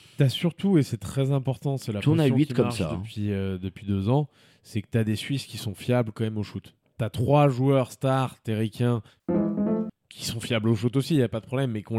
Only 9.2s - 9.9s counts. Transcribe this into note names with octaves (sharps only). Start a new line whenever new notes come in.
F3
E3 G#3
G#3
F3 A3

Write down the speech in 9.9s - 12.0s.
qui sont fiables au shoot aussi, il y a pas de problème, mais qui ont